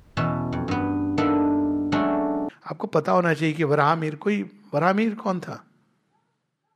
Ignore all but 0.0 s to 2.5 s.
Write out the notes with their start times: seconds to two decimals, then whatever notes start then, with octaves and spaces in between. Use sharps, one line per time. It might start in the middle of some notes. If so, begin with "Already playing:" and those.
0.17 E2 B2 C#4 E5 A5
0.53 F2
0.68 G2 B3
1.18 A#3 B3 D4 D#4 A4 E5
1.92 F#3 G#3 A3 C#4 D4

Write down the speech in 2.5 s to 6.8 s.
आपको पता होना चाहिए कि वराहमीर कोई, वराहमीर कौन था?